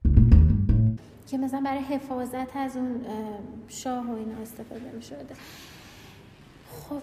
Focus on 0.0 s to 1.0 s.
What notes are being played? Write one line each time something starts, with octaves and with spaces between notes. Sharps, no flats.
C#2
A#2
D#2
G2
A2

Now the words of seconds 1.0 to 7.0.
که مثلا برای حفاظت از اون اه، شاه و اینا استفاده می شده خب